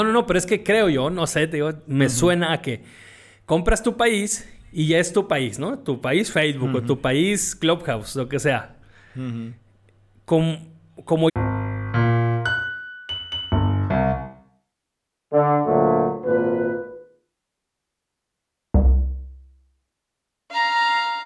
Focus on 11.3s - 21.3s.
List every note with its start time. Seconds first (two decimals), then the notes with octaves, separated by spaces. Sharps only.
11.36 G#1
11.94 A#2
12.45 F#6
13.09 F#7
13.32 F#7
13.52 G1
13.90 C2
15.32 D3
15.66 D2 A#2 F#3 A3
16.25 G#1 A#2 B4
18.74 C2
20.51 F5 A#5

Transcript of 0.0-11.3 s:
no, no, pero es que creo yo, no sé, digo, me suena a que compras tu país y ya es tu país, ¿no? Tu país Facebook o tu país Clubhouse, lo que sea. como,